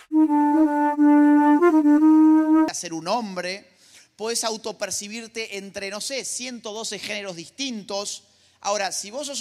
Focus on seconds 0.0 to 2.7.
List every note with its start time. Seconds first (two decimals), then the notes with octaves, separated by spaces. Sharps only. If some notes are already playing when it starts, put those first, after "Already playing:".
0.10 D#4
0.27 D4
0.53 D#4
0.62 D4
0.96 D4
1.60 F4
1.71 D#4
1.81 D4
1.98 D#4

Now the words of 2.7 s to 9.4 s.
a ser un hombre Puedes autopercibirte entre, no sé, 112 géneros distintos. Ahora, si vos sos